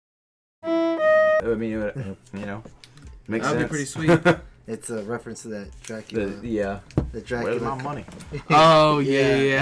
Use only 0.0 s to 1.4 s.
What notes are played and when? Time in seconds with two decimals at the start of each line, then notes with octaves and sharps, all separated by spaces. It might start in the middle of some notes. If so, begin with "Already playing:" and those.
0.65 E4
1.00 D#5